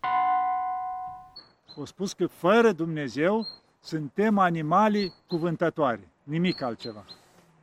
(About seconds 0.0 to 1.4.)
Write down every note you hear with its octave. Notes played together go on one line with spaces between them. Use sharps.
F#5 B5 C6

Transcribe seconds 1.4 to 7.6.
a spus că fără Dumnezeu suntem animale cuvântătoare, nimic altceva.